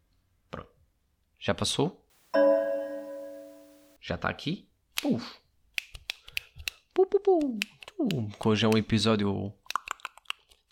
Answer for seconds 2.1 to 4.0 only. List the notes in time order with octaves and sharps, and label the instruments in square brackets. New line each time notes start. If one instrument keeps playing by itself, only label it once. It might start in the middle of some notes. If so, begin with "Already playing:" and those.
[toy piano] D4 C#5 E5 B5